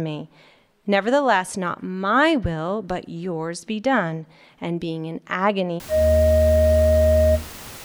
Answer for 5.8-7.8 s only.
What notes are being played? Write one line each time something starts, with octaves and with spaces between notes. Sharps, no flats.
D#2 D#5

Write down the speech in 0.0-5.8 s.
me. Nevertheless, not my will, but yours be done. And being in agony,